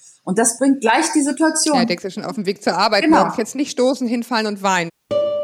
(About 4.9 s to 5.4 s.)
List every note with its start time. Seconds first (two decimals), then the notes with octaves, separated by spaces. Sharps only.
5.11 D5